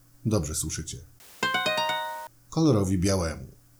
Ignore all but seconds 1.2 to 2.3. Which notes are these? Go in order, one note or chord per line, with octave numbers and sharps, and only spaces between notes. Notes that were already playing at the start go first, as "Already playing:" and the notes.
C5
F#5
D#5
A#5
F#5